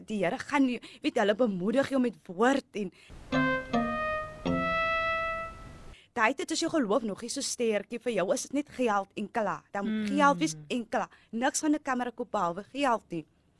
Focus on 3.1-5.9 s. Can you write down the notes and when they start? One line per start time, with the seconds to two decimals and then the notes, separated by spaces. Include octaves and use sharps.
3.33 C4 C5 D5 E5
3.74 A#3 D5 D#5
4.46 F2 E5 A#5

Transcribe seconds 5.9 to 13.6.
daai tyd as jou geloof nog nie so sterkie vir jou is dit net geld en klaar. Dan Mm. mm. geld wees en klaar. Niks van 'n kamera koop behalwe geld nie.